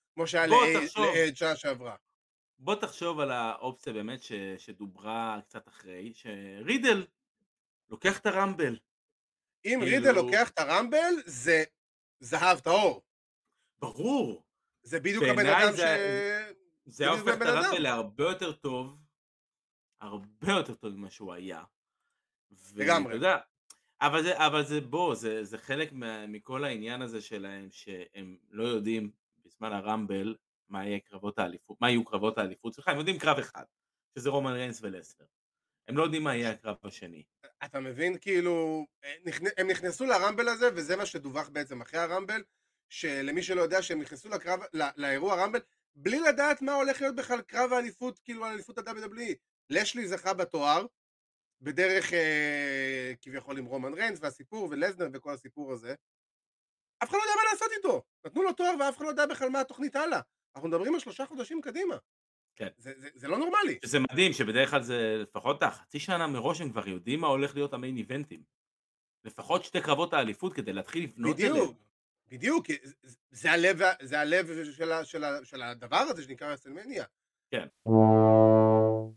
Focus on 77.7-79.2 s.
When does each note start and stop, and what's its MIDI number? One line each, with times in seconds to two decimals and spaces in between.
77.87 79.07 45